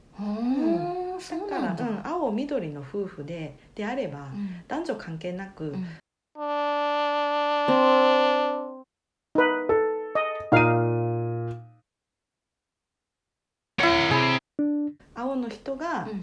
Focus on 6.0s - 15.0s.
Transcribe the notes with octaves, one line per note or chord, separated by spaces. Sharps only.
D4
C4
D#4 B4
A4
D#5
A#2 D#4 F5 D#7
A#3 E4 C#5 F#5
C3 G#4 B5
D4